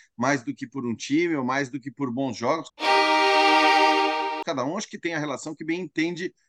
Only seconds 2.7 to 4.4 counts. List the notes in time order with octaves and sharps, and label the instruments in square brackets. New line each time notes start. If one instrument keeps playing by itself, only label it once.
[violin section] D#4 G4 A#4